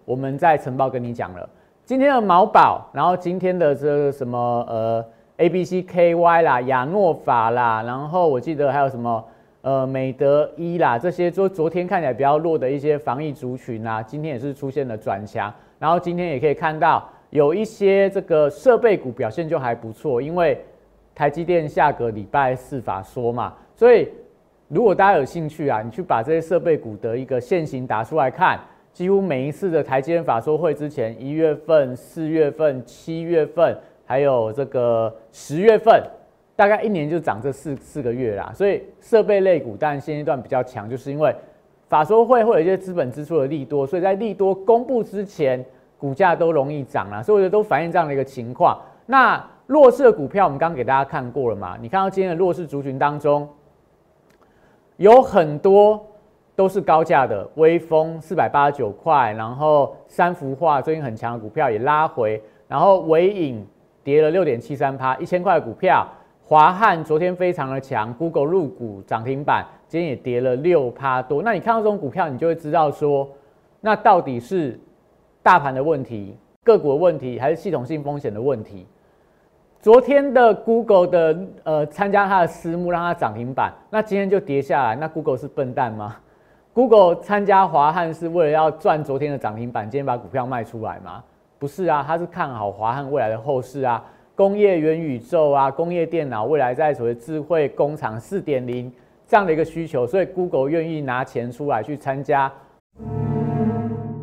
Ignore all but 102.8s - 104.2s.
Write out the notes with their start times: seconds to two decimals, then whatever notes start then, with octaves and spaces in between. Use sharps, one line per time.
102.98 C#2 A2 D3 A3 A#3